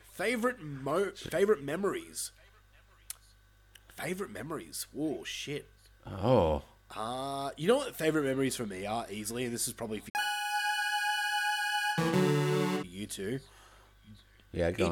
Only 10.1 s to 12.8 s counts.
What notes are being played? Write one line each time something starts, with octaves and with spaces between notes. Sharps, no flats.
G#5 F#6
D#2 E3
D3 F#3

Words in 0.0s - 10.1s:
Favorite mo- favorite memories. Favorite memories. Whoa, shit. oh, Uh, you know what favorite memories for me are easily, and this is probably for